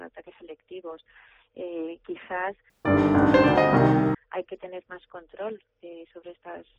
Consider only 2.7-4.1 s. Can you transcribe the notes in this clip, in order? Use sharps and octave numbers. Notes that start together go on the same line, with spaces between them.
G1 G2 D#3 D5
A1 G2 D#3
C5
D2 D3 D5
D#5
C2 C3 D#3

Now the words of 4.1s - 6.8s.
hay que tener más control eh, sobre estas